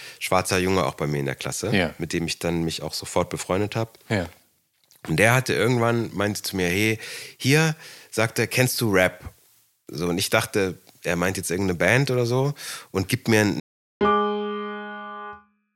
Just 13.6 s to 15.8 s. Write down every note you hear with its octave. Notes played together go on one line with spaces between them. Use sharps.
G#3 D6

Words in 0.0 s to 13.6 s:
schwarzer Junge auch bei mir in der Klasse, Ja. mit dem ich dann mich auch sofort befreundet habe. Ja. Und der hatte irgendwann, meinte zu mir, hey, hier, sagt er, kennst du Rap? So, und ich dachte, er meint jetzt irgendeine Band oder so und gibt mir ein,